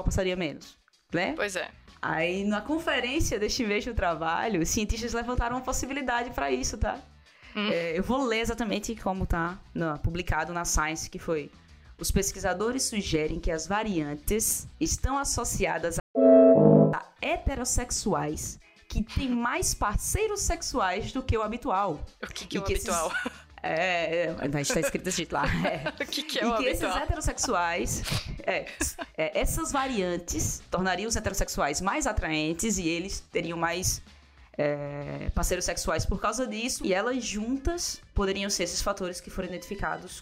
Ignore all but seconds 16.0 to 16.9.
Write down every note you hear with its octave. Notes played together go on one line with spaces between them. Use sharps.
C4 A4 A#4 C#5 E5
G#1 A2